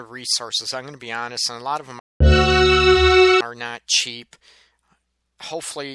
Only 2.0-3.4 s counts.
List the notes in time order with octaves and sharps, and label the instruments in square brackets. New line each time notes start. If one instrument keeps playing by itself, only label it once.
[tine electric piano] D2 [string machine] F#4 F#5 E6